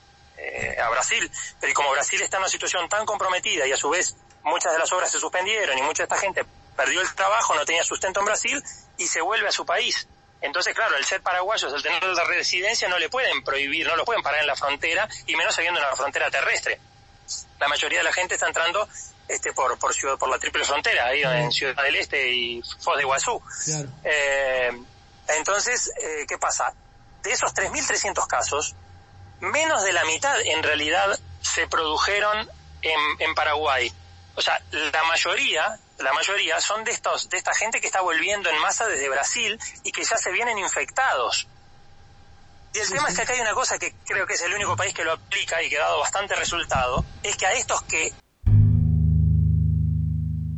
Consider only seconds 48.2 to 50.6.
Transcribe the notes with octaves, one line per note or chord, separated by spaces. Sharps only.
D#2 G#2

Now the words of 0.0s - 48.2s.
eh, a Brasil, pero como Brasil está en una situación tan comprometida y a su vez muchas de las obras se suspendieron y mucha de esta gente perdió el trabajo, no tenía sustento en Brasil y se vuelve a su país. Entonces, claro, el ser paraguayos, el tener la residencia, no le pueden prohibir, no lo pueden parar en la frontera, y menos sabiendo una frontera terrestre. La mayoría de la gente está entrando este por por ciudad, por la triple frontera, ahí en Ciudad del Este y Foz de Iguazú. Eh, entonces, eh, ¿qué pasa? De esos 3.300 casos, menos de la mitad en realidad se produjeron en, en Paraguay. O sea, la mayoría, la mayoría son de estos, de esta gente que está volviendo en masa desde Brasil y que ya se vienen infectados. Y el tema es que acá hay una cosa que creo que es el único país que lo aplica y que ha dado bastante resultado, es que a estos que,